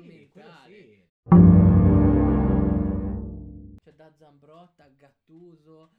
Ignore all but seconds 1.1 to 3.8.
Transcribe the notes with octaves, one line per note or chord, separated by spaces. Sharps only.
F1 C2 G2 F3